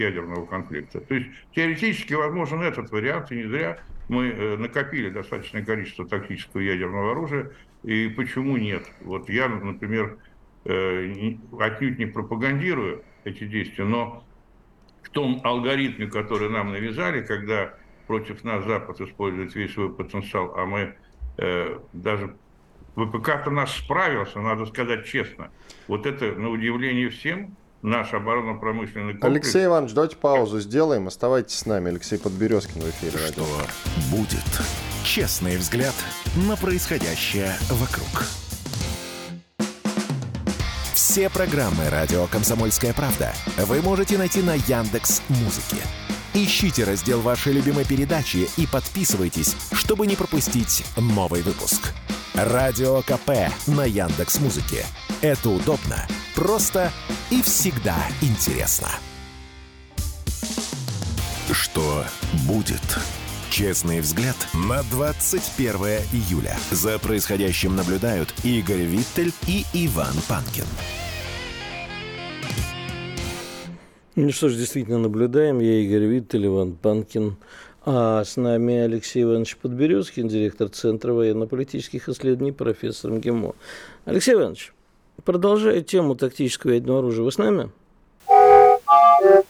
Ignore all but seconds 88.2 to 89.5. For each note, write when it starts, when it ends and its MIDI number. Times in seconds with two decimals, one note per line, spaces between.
88.29 88.73 68
88.29 88.73 71
88.29 88.73 78
88.29 88.73 79
88.89 89.19 77
88.89 89.19 80
88.89 89.19 86
89.20 89.37 66
89.20 89.37 67
89.20 89.37 74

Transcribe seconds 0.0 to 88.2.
ядерного конфликта. То есть теоретически возможен этот вариант, и не зря мы э, накопили достаточное количество тактического ядерного оружия, и почему нет? Вот я, например, э, отнюдь не пропагандирую эти действия, но в том алгоритме, который нам навязали, когда против нас Запад использует весь свой потенциал, а мы э, даже ВПК-то наш справился, надо сказать честно. Вот это, на удивление всем, наш оборонно-промышленный комплекс... Алексей Иванович, давайте паузу сделаем. Оставайтесь с нами. Алексей Подберезкин в эфире. Что будет? Честный взгляд на происходящее вокруг. Все программы «Радио Комсомольская правда» вы можете найти на Яндекс Музыке. Ищите раздел вашей любимой передачи и подписывайтесь, чтобы не пропустить новый выпуск. Радио КП на Яндекс Музыке. Это удобно, просто и всегда интересно. Что будет? Честный взгляд на 21 июля. За происходящим наблюдают Игорь Виттель и Иван Панкин. Ну что ж, действительно наблюдаем. Я Игорь Виттель, Иван Панкин. А с нами Алексей Иванович Подберезкин, директор Центра военно-политических исследований, профессор МГИМО. Алексей Иванович, продолжая тему тактического ядерного оружия, вы с нами?